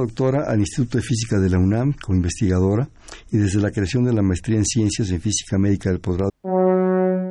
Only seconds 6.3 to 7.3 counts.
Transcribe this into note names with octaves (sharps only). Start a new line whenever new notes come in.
F#3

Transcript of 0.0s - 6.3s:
doctora al Instituto de Física de la UNAM como investigadora y desde la creación de la maestría en Ciencias en Física Médica del posgrado